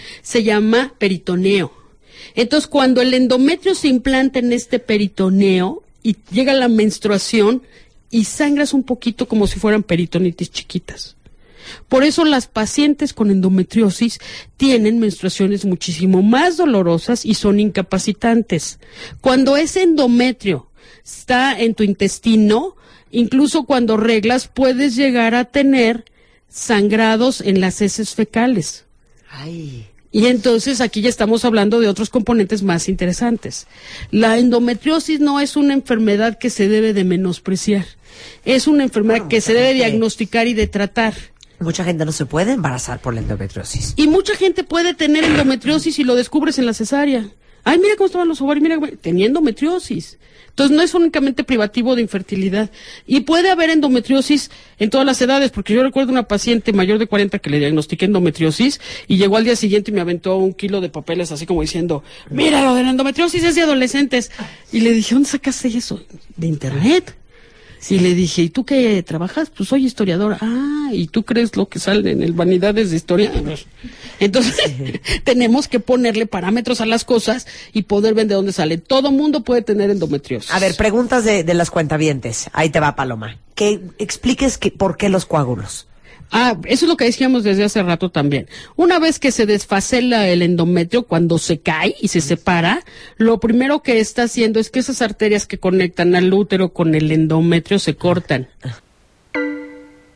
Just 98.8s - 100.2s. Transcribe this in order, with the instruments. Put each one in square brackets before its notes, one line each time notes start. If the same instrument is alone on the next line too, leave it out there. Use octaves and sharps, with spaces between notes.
[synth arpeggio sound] D4 B4 F6 G6 B6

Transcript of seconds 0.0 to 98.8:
se llama peritoneo. Entonces, cuando el endometrio se implanta en este peritoneo y llega la menstruación y sangras un poquito como si fueran peritonitis chiquitas. Por eso las pacientes con endometriosis tienen menstruaciones muchísimo más dolorosas y son incapacitantes. Cuando ese endometrio está en tu intestino, incluso cuando reglas puedes llegar a tener sangrados en las heces fecales. Ay. Y entonces aquí ya estamos hablando de otros componentes más interesantes. La endometriosis no es una enfermedad que se debe de menospreciar. Es una enfermedad Bueno, que se debe diagnosticar y de tratar. Mucha gente no se puede embarazar por la endometriosis. Y mucha gente puede tener endometriosis y lo descubres en la cesárea. Ay, mira cómo estaban los ovarios, mira, tenía endometriosis. Entonces no es únicamente privativo de infertilidad. Y puede haber endometriosis en todas las edades, porque yo recuerdo una paciente mayor de 40 que le diagnostiqué endometriosis y llegó al día siguiente y me aventó un kilo de papeles así como diciendo, mira, lo de la endometriosis es de adolescentes. Y le dije, ¿dónde sacaste eso? De internet. Y le dije, ¿y tú qué trabajas? Pues soy historiador. Ah, ¿y tú crees lo que sale en el Vanidades de Historia? Entonces, tenemos que ponerle parámetros a las cosas y poder ver de dónde sale. Todo mundo puede tener endometriosis. A ver, preguntas de, de las cuentavientes. Ahí te va, Paloma. Que expliques que, por qué los coágulos. Ah, eso es lo que decíamos desde hace rato también. Una vez que se desfacela el endometrio, cuando se cae y se separa, lo primero que está haciendo es que esas arterias que conectan al útero con el endometrio se cortan.